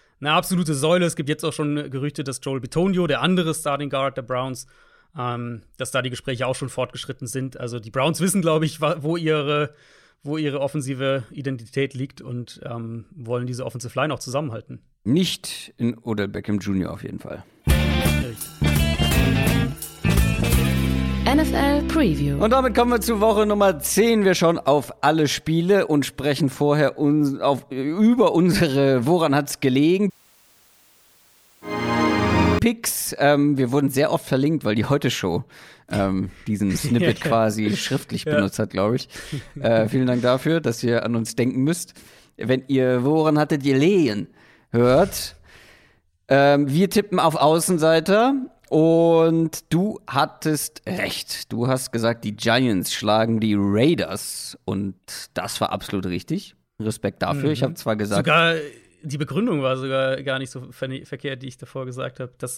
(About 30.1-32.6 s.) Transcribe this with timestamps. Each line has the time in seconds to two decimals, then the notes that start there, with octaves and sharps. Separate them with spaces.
31.61 F2 A#2 D#4 G#4 C6 C7
32.05 F2 A2 G#3 A#5 D6 D#7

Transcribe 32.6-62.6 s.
Picks. Ähm, wir wurden sehr oft verlinkt, weil die Heute-Show ähm, diesen Snippet quasi schriftlich Ja. benutzt hat, glaube ich. Äh, vielen Dank dafür, dass ihr an uns denken müsst. Wenn ihr Woran hattet ihr lehen hört, ähm, wir tippen auf Außenseiter und du hattest recht. Du hast gesagt, die Giants schlagen die Raiders und das war absolut richtig. Respekt dafür. Ich habe zwar gesagt, Sogar, die Begründung war sogar gar nicht so ver verkehrt, die ich davor gesagt habe, dass